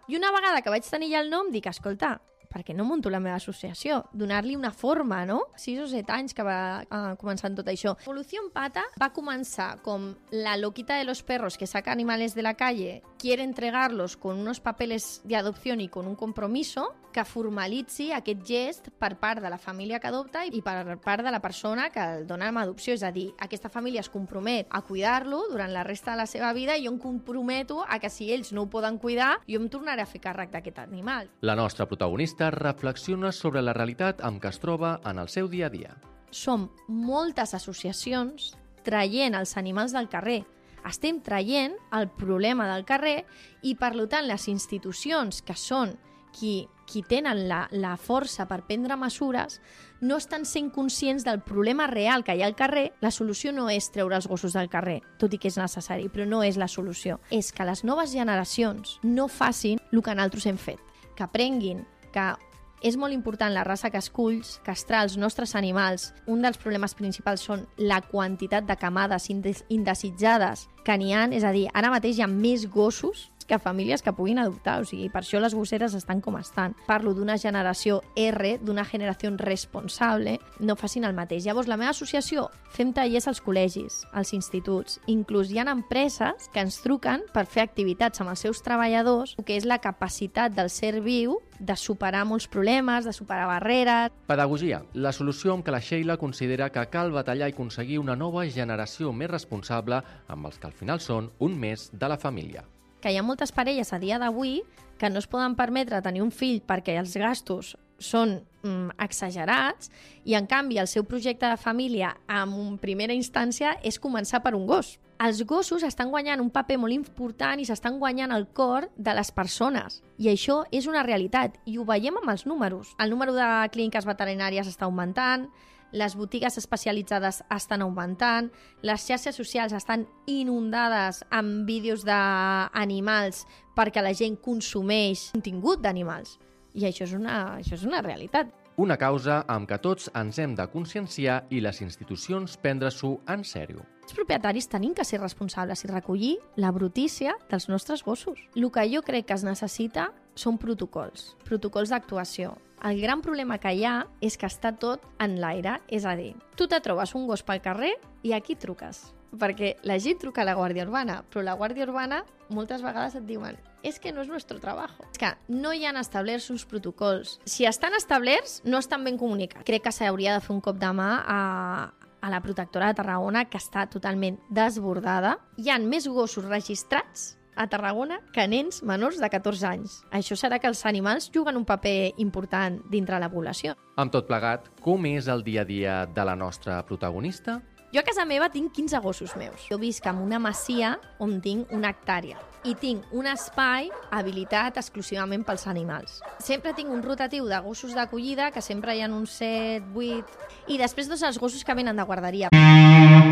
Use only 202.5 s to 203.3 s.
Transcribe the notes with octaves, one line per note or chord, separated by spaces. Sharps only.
D#3